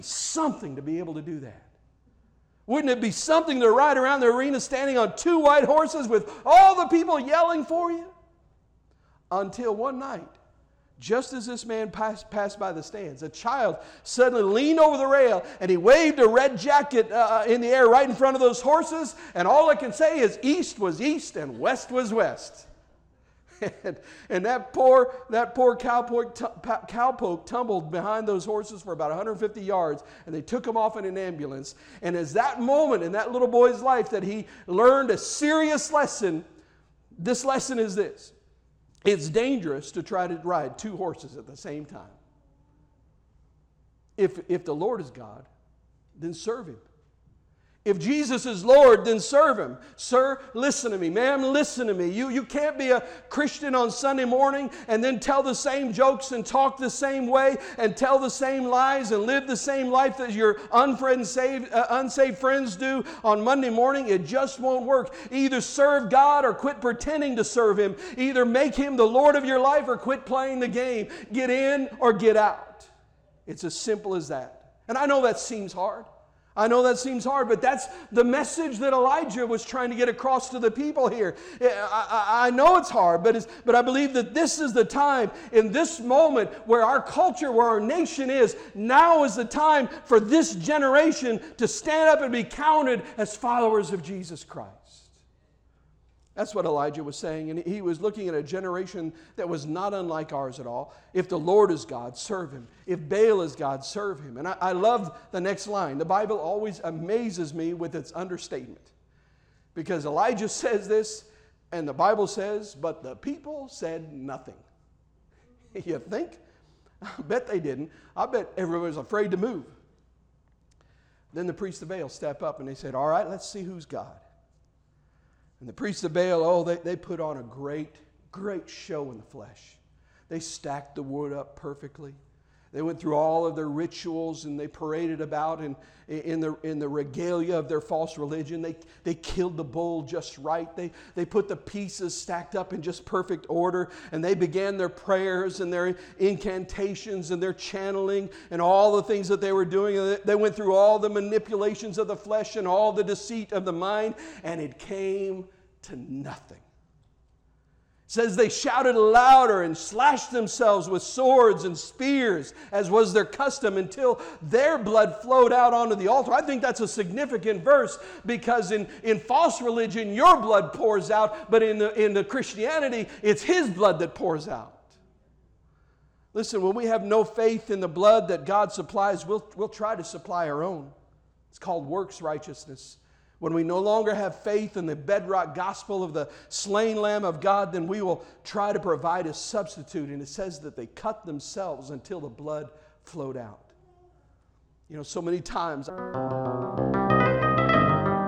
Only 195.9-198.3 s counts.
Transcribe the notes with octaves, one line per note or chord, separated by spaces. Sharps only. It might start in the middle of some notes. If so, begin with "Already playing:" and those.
Already playing: F#3
B3
C3
C3
B2
G3
C2
G3
C2 D#5
B4
C2 C5
C2 D#5
C2 E5
E5
G1 D#5
D#3
G3